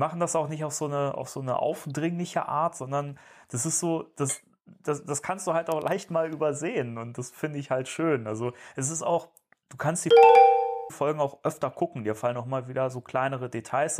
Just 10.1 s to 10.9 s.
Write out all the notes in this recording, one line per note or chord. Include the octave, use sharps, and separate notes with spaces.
A#4
G5
A5
B4
G5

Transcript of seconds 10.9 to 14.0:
Folgen auch öfter gucken, dir fallen auch mal wieder so kleinere Details